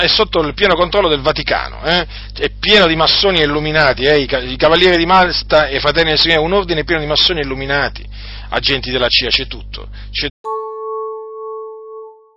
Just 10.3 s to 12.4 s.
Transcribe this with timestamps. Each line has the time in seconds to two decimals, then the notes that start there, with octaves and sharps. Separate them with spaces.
10.44 A4 A5 C#6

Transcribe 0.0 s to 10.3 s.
è sotto il pieno controllo del Vaticano, eh? è pieno di massoni illuminati, eh? I, Cavalieri di Malta e Fratelli del Signore, un ordine pieno di massoni illuminati, agenti della CIA, c'è tutto, c'è